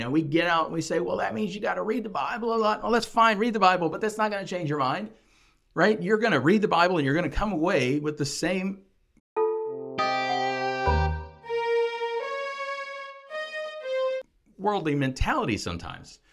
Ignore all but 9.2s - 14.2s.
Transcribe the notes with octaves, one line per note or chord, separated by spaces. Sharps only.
F4 A4 A5
C3
G4 D#5 D#6
F#5
D#2 B4 C#5 A#5
A#4
C#5
D#5
C5